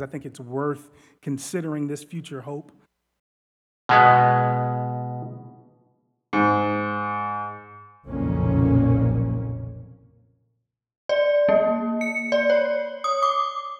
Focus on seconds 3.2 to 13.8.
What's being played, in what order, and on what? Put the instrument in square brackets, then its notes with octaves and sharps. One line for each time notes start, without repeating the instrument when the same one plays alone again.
[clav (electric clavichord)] B2 G#3 B3
[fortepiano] G#2
[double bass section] F#1 B1 F2 A#2 A#3 C#4
[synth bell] D5
A#3
C#7
D5
C#5
D#6
D6